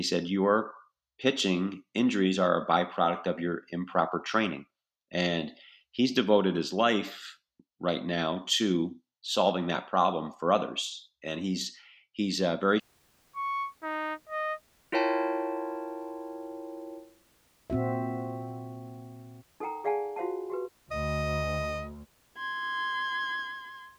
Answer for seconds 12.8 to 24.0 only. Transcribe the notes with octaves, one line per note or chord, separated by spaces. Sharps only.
C#6
D#4
D#5
E4 F4 A#4 C#5 G5 A5
A#2 C4 F#4 E5
D#4 A4 A#4 F#5 G5 A#5
G#4 D5 F5 F#5 G#5 A5
F4 F#4 C5 F5 F#5 A5
F#4 G4 B4
D2 D#5
C6 G#6